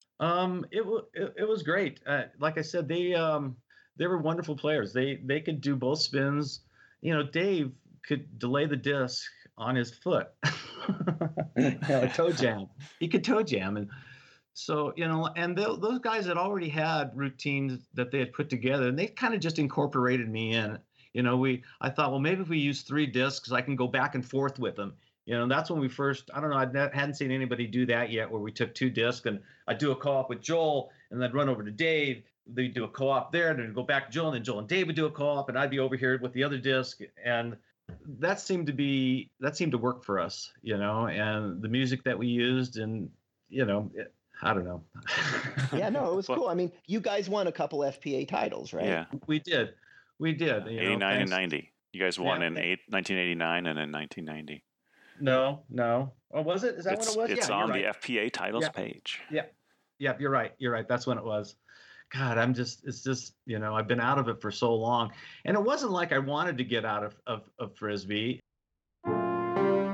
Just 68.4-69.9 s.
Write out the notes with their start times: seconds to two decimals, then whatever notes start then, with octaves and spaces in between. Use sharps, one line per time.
69.05 F#2 A#2 A3 F4
69.56 C#2 G3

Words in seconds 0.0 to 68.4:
Um, it, wa it, it was great. Uh, like I said, they um, they were wonderful players. They they could do both spins. You know, Dave could delay the disc on his foot. you know, a toe jam. He could toe jam, and so you know, and tho- those guys had already had routines that they had put together, and they kind of just incorporated me in. You know, we I thought, well, maybe if we use three discs, I can go back and forth with them. You know, that's when we first. I don't know. I hadn't seen anybody do that yet, where we took two discs and I'd do a co-op with Joel, and then I'd run over to Dave. They'd do a co-op there, and then go back to Joel, and then Jill and Dave would do a co-op, and I'd be over here with the other disc, and that seemed to be that seemed to work for us, you know, and the music that we used, and you know, it, I don't know. Yeah, no, it was Well- cool. I mean, you guys won a couple FPA titles, right? Yeah, we did, we did. you know, 89 and 90. You guys won Yeah. in eight, 1989 and in 1990. No, no. Oh, was it? Is that it's when it was? it's yeah, on you're the. FPA titles page. Yeah. page. Yep, you're right. You're right. That's when it was. God, I'm just, it's just, you know, I've been out of it for so long. And it wasn't like I wanted to get out of, of, of Frisbee.